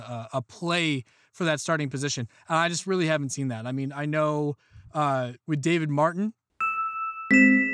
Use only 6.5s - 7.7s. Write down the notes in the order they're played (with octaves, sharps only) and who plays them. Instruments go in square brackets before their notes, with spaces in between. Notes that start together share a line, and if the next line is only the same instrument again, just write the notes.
[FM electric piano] E6 [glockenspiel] E7
[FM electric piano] G#3 C4 [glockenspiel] B6 E7